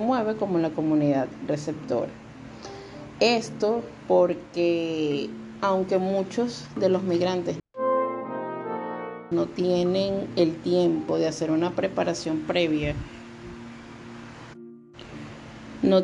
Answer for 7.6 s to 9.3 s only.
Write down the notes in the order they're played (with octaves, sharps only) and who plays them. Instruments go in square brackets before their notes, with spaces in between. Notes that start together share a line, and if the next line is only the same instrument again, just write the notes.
[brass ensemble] A#2 A3 C4 [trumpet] C5
[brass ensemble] C3 F3 A#3 D#4
[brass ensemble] A#2 F3 A#3 D#4 F#4 [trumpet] A4